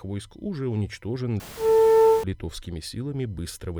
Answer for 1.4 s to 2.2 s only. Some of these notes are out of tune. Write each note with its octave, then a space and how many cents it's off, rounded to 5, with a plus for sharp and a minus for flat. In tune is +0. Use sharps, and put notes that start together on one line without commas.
A4 +20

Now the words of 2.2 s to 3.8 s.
литовскими силами быстрого